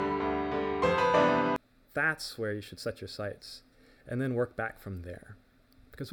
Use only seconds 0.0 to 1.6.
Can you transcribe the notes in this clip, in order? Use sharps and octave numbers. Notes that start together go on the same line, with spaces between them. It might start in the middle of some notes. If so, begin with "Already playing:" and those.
Already playing: D2 D3 G3 B5
D2
D3 G3
F2 C5 C6
B4 B5
C3 E3 G3 B3 D4 D5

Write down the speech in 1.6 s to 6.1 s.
that's where you should set your sights and then work back from there. Because